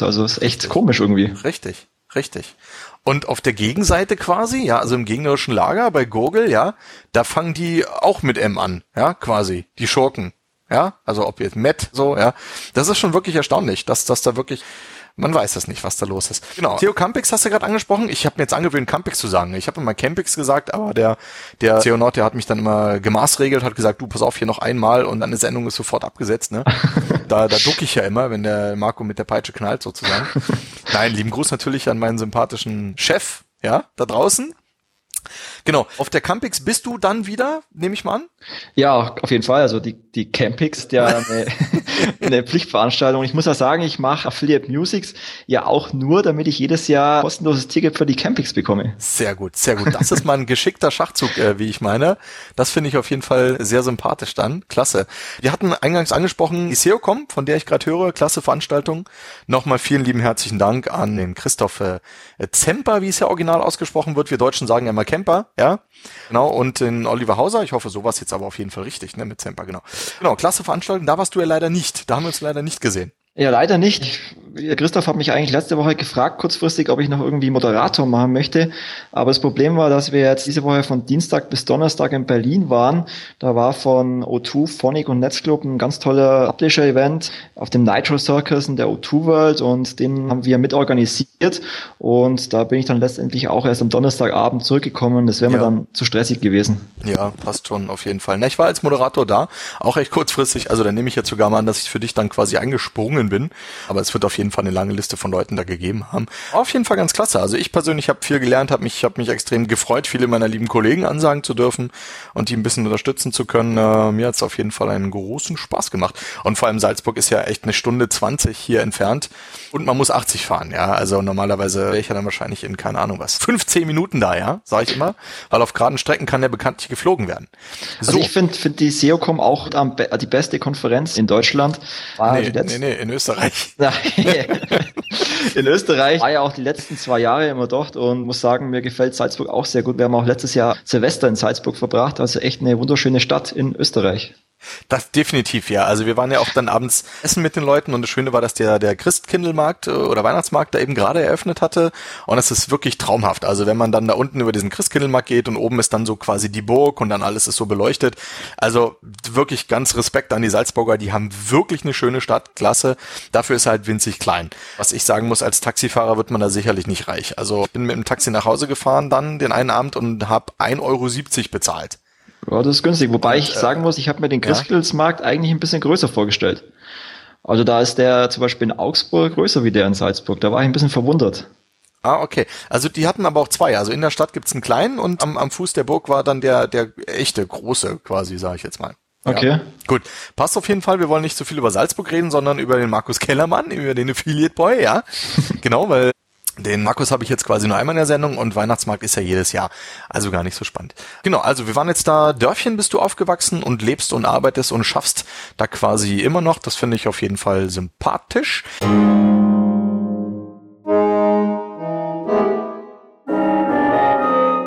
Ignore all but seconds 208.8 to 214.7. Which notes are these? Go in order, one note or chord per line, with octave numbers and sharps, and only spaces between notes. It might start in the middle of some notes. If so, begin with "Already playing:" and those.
G#2 F3 G3
G#3 D#4
E3 D#4
G#3 A3 B3 E4 G4
C#3 E3 G3 C4 C#4 D#4
E2 G2 B2 B3 C#4 D4
G2 C#3 C#4 D#5
D2 G#2 F#3 C4 D#6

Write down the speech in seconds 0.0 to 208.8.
Also ist echt richtig. komisch irgendwie. Richtig, richtig. Und auf der Gegenseite quasi, ja, also im gegnerischen Lager bei Google, ja, da fangen die auch mit M an, ja, quasi, die Schurken. Ja, also ob jetzt Matt so, ja. Das ist schon wirklich erstaunlich, dass, dass da wirklich man weiß es nicht, was da los ist. Genau. Theo Campix hast du gerade angesprochen. Ich habe mir jetzt angewöhnt, Campix zu sagen. Ich habe immer Campix gesagt, aber der, der Theo Nord, der hat mich dann immer gemaßregelt, hat gesagt, du, pass auf, hier noch einmal und dann eine Sendung ist sofort abgesetzt. Ne? da da duck ich ja immer, wenn der Marco mit der Peitsche knallt sozusagen. Nein, lieben Gruß natürlich an meinen sympathischen Chef, ja, da draußen. Genau. Auf der Campix bist du dann wieder, nehme ich mal an? Ja, auf jeden Fall. Also die, die Campix, der eine, eine Pflichtveranstaltung. Ich muss ja sagen, ich mache Affiliate Musics ja auch nur, damit ich jedes Jahr kostenloses Ticket für die Campix bekomme. Sehr gut, sehr gut. Das ist mal ein geschickter Schachzug, äh, wie ich meine. Das finde ich auf jeden Fall sehr sympathisch dann. Klasse. Wir hatten eingangs angesprochen, die SEOCom, von der ich gerade höre, klasse Veranstaltung. Nochmal vielen lieben herzlichen Dank an den Christoph äh, Zemper, wie es ja original ausgesprochen wird. Wir Deutschen sagen ja immer Campix Zemper, ja. Genau, und den Oliver Hauser, ich hoffe, sowas jetzt aber auf jeden Fall richtig, ne, mit Zemper, genau. Genau, klasse Veranstaltung, da warst du ja leider nicht, da haben wir uns leider nicht gesehen. Ja, leider nicht. Christoph hat mich eigentlich letzte Woche gefragt, kurzfristig, ob ich noch irgendwie Moderator machen möchte. Aber das Problem war, dass wir jetzt diese Woche von Dienstag bis Donnerstag in Berlin waren. Da war von O2, Phonic und Netzclub ein ganz toller Publisher-Event auf dem Nitro Circus in der O2 World und den haben wir mitorganisiert. Und da bin ich dann letztendlich auch erst am Donnerstagabend zurückgekommen. Das wäre ja. mir dann zu stressig gewesen. Ja, passt schon auf jeden Fall. Na, ich war als Moderator da, auch recht kurzfristig. Also da nehme ich jetzt sogar mal an, dass ich für dich dann quasi eingesprungen bin. Aber es wird auf jeden Fall eine lange Liste von Leuten da gegeben haben. Auf jeden Fall ganz klasse. Also ich persönlich habe viel gelernt, habe mich, hab mich extrem gefreut, viele meiner lieben Kollegen ansagen zu dürfen und die ein bisschen unterstützen zu können. Äh, mir hat es auf jeden Fall einen großen Spaß gemacht. Und vor allem Salzburg ist ja echt eine Stunde 20 hier entfernt und man muss 80 fahren, ja. Also normalerweise wäre ich ja dann wahrscheinlich in, keine Ahnung was, 15 Minuten da, ja, sage ich immer. Weil auf geraden Strecken kann ja bekanntlich geflogen werden. Also so. Also ich finde find die SEOCom auch die beste Konferenz in Deutschland. War nee, nee, nee, in Österreich. in Österreich war ja auch die letzten zwei Jahre immer dort und muss sagen, mir gefällt Salzburg auch sehr gut. Wir haben auch letztes Jahr Silvester in Salzburg verbracht, also echt eine wunderschöne Stadt in Österreich. Das definitiv, ja. Also wir waren ja auch dann abends essen mit den Leuten und das Schöne war, dass der, der Christkindlmarkt äh, oder Weihnachtsmarkt da eben gerade eröffnet hatte und es ist wirklich traumhaft. Also wenn man dann da unten über diesen Christkindlmarkt geht und oben ist dann so quasi die Burg und dann alles ist so beleuchtet. Also wirklich ganz Respekt an die Salzburger, die haben wirklich eine schöne Stadt, klasse. Dafür ist halt winzig klein. Was ich sagen muss, als Taxifahrer wird man da sicherlich nicht reich. Also ich bin mit dem Taxi nach Hause gefahren dann den einen Abend und habe 1,70 Euro bezahlt. Ja, das ist günstig. Wobei und, ich sagen muss, ich habe mir den Christkindlesmarkt ja? eigentlich ein bisschen größer vorgestellt. Also da ist der zum Beispiel in Augsburg größer wie der in Salzburg. Da war ich ein bisschen verwundert. Ah, okay. Also die hatten aber auch zwei. Also in der Stadt gibt's einen kleinen und am, am Fuß der Burg war dann der, der echte große quasi, sage ich jetzt mal. Okay. Ja. Gut. Passt auf jeden Fall. Wir wollen nicht so viel über Salzburg reden, sondern über den Markus Kellermann, über den Affiliate Boy, ja. genau, weil den Markus habe ich jetzt quasi nur einmal in der Sendung und Weihnachtsmarkt ist ja jedes Jahr, also gar nicht so spannend. Genau, also wir waren jetzt da, Dörfchen bist du aufgewachsen und lebst und arbeitest und schaffst da quasi immer noch. Das finde ich auf jeden Fall sympathisch.